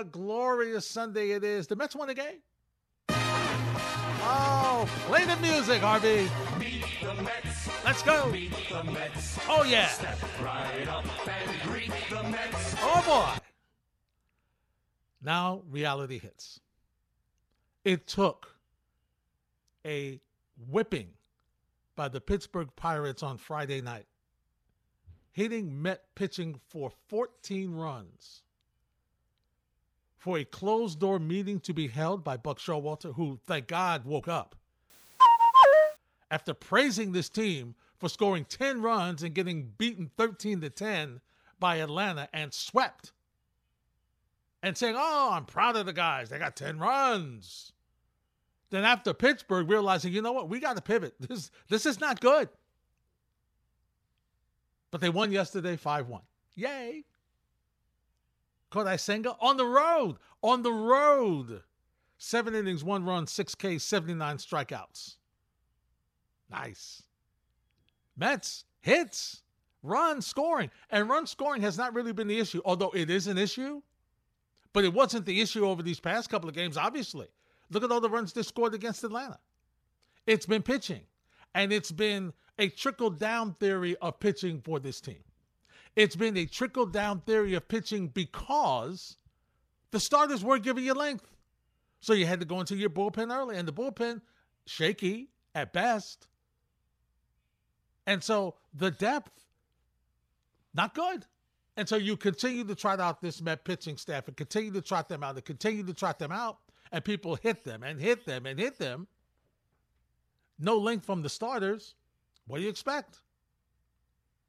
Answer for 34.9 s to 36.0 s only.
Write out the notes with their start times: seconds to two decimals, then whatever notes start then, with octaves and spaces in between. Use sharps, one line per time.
35.21 C6
35.25 A#5
35.39 A#5
35.54 C6
35.64 C#5
35.73 D#5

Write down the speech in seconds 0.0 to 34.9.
glorious Sunday it is. The Mets won the game. Oh, play the music, Harvey. Let's go. Oh, yeah. Oh, boy. Now reality hits. It took a whipping by the Pittsburgh Pirates on Friday night, hitting Met pitching for 14 runs for a closed door meeting to be held by Buck Showalter, who, thank God, woke up